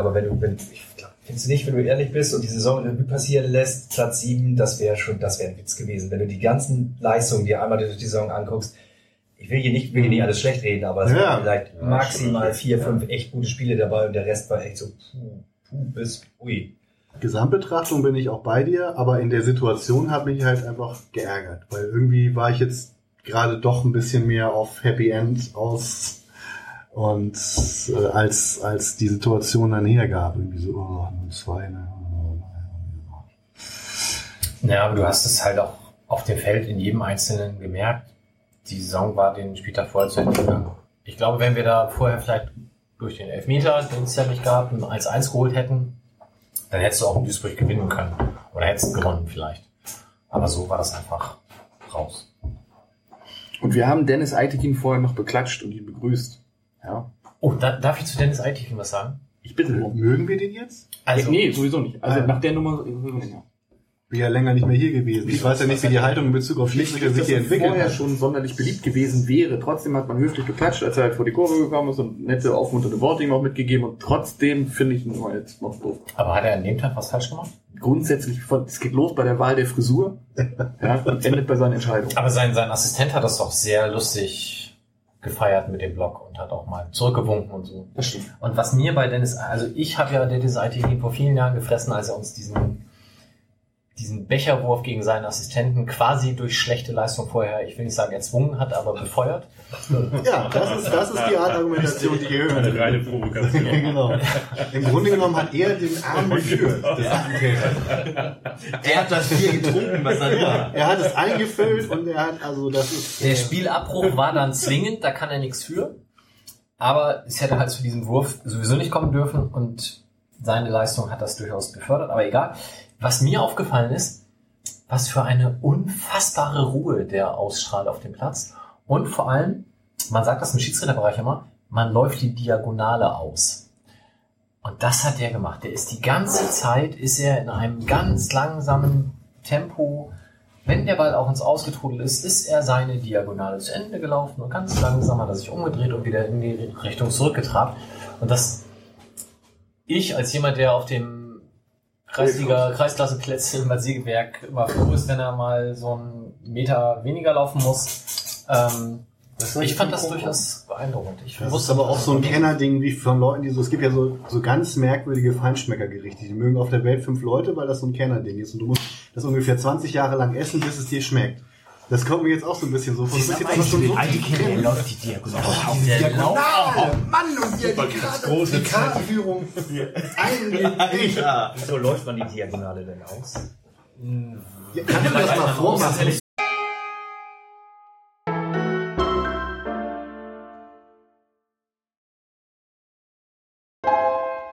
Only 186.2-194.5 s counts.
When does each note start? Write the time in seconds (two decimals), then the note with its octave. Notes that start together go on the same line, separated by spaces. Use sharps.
186.38 G#4 G5
188.27 E3 A4
188.54 A3 F#4
188.98 C2 E4 F#4 C6 E6
189.25 G6
189.65 A3 D4 F4
193.84 C5 E5 G#5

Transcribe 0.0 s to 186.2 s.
aber wenn du, wenn, ich glaub, findest du nicht, wenn du ehrlich bist und die Saison Revue passieren lässt, Platz sieben, das wäre schon, das wäre ein Witz gewesen. Wenn du die ganzen Leistungen dir einmal durch die Saison anguckst, ich will hier nicht, will hier nicht alles schlecht reden, aber es Ja. waren vielleicht Ja, maximal vier, fünf echt gute Spiele dabei und der Rest war echt so, puh, puh bis, ui. Gesamtbetrachtung bin ich auch bei dir, aber in der Situation habe ich halt einfach geärgert, weil irgendwie war ich jetzt gerade doch ein bisschen mehr auf Happy End aus und äh, als als die Situation dann hergab, irgendwie so oh, 0-2, ne? Ja, aber du hast es halt auch auf dem Feld in jedem Einzelnen gemerkt. Die Saison war den Spieltag vorher zu Ende gegangen. Ich glaube, wenn wir da vorher vielleicht durch den Elfmeter, den es ja nicht gab, ein 1-1 geholt hätten, dann hättest du auch in Duisburg gewinnen können. Oder hättest gewonnen vielleicht. Aber so war das einfach raus. Und wir haben Dennis Eitekin vorher noch beklatscht und ihn begrüßt. Ja. Oh, da, darf ich zu Dennis Eitikin was sagen? Ich bitte. Mögen wir den jetzt? Also, nee, sowieso nicht. Also nach der Nummer, ja. Bin ja länger nicht mehr hier gewesen. Ich weiß ja nicht, wie die Haltung in Bezug auf Schiedsrichter sich hier er entwickelt vorher hat. schon sonderlich beliebt gewesen wäre. Trotzdem hat man höflich beklatscht, als er halt vor die Kurve gekommen ist und nette, aufmunternde Worte ihm auch mitgegeben. Und trotzdem finde ich ihn nur jetzt noch doof. aber hat er an dem Tag was falsch gemacht? Grundsätzlich, von- es geht los bei der Wahl der Frisur ja, und endet bei seinen Entscheidungen. Aber sein, sein Assistent hat das doch sehr lustig gefeiert mit dem Block und hat auch mal zurückgewunken und so. Das stimmt. Und was mir bei Dennis, also ich habe ja Dennis Aitin vor vielen Jahren gefressen, als er uns diesen diesen Becherwurf gegen seinen Assistenten quasi durch schlechte Leistung vorher, ich will nicht sagen erzwungen hat, aber befeuert. Ja, das ist, das ist die Art Argumentation, die ihr Eine hören reine Provokation. genau. Im Grunde genommen hat er den Arm geführt. Er hat das Bier getrunken, was er war. Er hat es eingefüllt und er hat, also das ist... Der äh, Spielabbruch war dann zwingend, da kann er nichts für. Aber es hätte halt zu diesem Wurf sowieso nicht kommen dürfen und seine Leistung hat das durchaus gefördert, aber egal. Was mir aufgefallen ist, was für eine unfassbare Ruhe der ausstrahlt auf dem Platz. Und vor allem, man sagt das im Schiedsrichterbereich immer, man läuft die Diagonale aus. Und das hat der gemacht. Der ist die ganze Zeit, ist er in einem ganz langsamen Tempo. Wenn der Ball auch ins Ausgetrudelt ist, ist er seine Diagonale zu Ende gelaufen und ganz langsam hat er sich umgedreht und wieder in die Richtung zurückgetrabt. Und das, ich als jemand, der auf dem Kreisliga, Kreisklassenplätze im Bad Segeberg immer froh ist, wenn er mal so einen Meter weniger laufen muss. Ähm, ich fand das durchaus beeindruckend. Ich Das ist wusste aber auch so ein Kennerding wie von Leuten, die so, es gibt ja so, so ganz merkwürdige Feinschmeckergerichte. Die mögen auf der Welt fünf Leute, weil das so ein Kennerding ist. Und du musst das ungefähr 20 Jahre lang essen, bis es dir schmeckt. Das kommt mir jetzt auch so ein bisschen so vor. Du bist jetzt aber schon so drin. läuft die Diagonale. Der Der Lauf. Diagonale! Mann, und wie er die Karte, die Kartenführung eingeht. Ja. So läuft man die Diagonale denn aus? Ja, Kannst du das mal vormachen?